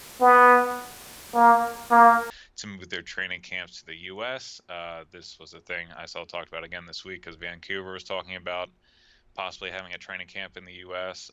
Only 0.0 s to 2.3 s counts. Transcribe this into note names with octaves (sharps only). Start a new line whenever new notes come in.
B3
A#3
A#3